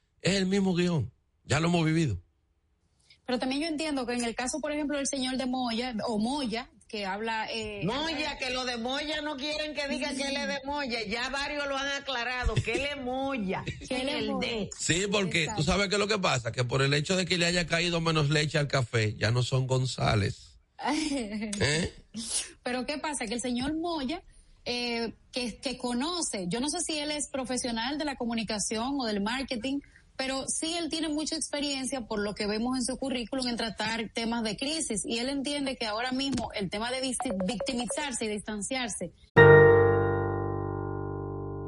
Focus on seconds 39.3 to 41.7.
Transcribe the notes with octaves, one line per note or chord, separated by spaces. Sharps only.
G1 A#4 A#6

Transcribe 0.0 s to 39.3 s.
Es el mismo guion. Ya lo hemos vivido. Pero también yo entiendo que en el caso, por ejemplo, del señor de Moya, o Moya, que habla... Eh, Moya, que lo de Moya no quieren que diga que él es de Moya. Ya varios lo han aclarado, que él es Moya. que él es de... Sí, porque tú sabes qué es lo que pasa, que por el hecho de que le haya caído menos leche al café, ya no son González. ¿Eh? Pero ¿qué pasa? Que el señor Moya, eh, que, que conoce, yo no sé si él es profesional de la comunicación o del marketing, pero sí él tiene mucha experiencia por lo que vemos en su currículum en tratar temas de crisis y él entiende que ahora mismo el tema de victimizarse y distanciarse